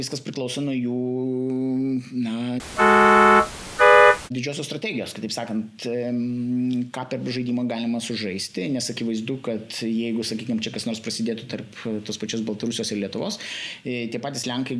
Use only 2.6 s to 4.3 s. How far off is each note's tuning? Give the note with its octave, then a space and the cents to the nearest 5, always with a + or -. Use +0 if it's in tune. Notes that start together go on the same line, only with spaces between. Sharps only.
G#3 +0 F#4 +0 A4 +0
G#4 +0 B4 +0 D5 +25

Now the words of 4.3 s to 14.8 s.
didžiosios strategijos. Kitaip sakant, ką per žaidimą galima sužaisti, nes akivaizdu, kad jeigu, sakykime, čia kas nors prasidėtų tarp tos pačios Baltarusijos ir Lietuvos, e, tie patys Lenkai